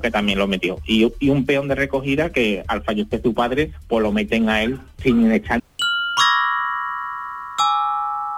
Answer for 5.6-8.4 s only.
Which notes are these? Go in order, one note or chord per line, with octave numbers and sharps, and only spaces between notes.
F6 F#7
B5 C#6 D6 E6 G#6 A#6
G#5 D6 E6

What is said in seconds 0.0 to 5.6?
que también lo metió. Y, un peón de recogida que al fallecer su padre pues lo meten a él sin echar